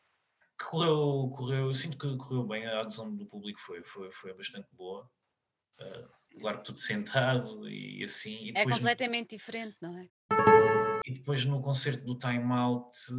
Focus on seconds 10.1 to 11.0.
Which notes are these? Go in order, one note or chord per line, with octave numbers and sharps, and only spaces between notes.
A4
C#5
A4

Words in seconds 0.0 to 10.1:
que correu, correu, eu sinto que correu bem, a adesão do público foi, foi, foi bastante boa. Uh, claro que tudo sentado e assim. E é completamente no, diferente, não é?